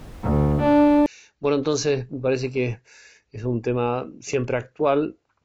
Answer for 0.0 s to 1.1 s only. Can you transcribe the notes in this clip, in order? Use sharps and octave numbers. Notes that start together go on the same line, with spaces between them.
D2
D4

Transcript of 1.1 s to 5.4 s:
Bueno, entonces me parece que es un tema siempre actual,